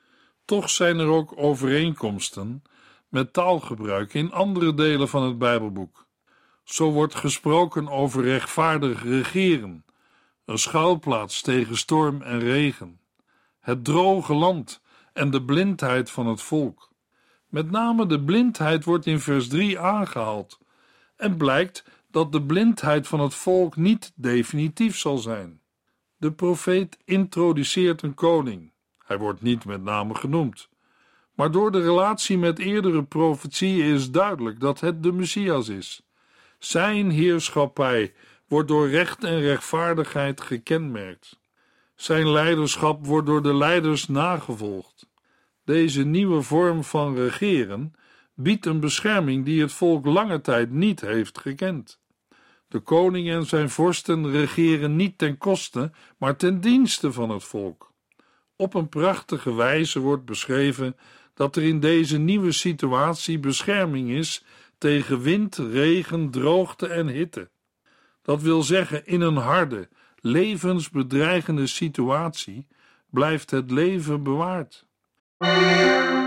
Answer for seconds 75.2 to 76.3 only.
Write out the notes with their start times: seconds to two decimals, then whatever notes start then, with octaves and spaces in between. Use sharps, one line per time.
75.41 F3 F#4 D5 F#6 A#6 C7
75.82 C4